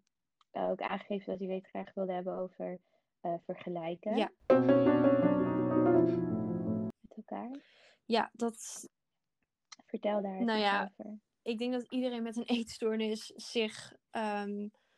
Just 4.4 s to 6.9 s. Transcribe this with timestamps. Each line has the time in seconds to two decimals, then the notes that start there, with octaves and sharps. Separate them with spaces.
4.50 B2 C4
4.68 B2 C#4
4.86 B2 D4
5.04 B2 C#4
5.22 F#3 D4
5.40 B2
5.46 D#4
5.58 B2
5.71 D#4
5.76 B2
5.86 F4
5.94 F3 E4
6.12 F3
6.30 A2
6.48 F3
6.67 A2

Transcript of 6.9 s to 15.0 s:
met elkaar. ja, dat, Vertel daar Nou ja, over. ik denk dat iedereen met een eetstoornis zich ehm,